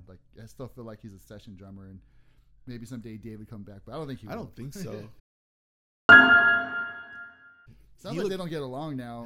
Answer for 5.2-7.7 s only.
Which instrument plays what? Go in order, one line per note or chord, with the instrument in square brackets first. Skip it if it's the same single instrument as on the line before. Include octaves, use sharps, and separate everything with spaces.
[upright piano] F6 G#6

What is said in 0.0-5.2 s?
Like I still feel like he's a session drummer, and maybe someday Dave would come back, but I don't think he. I will. don't think so.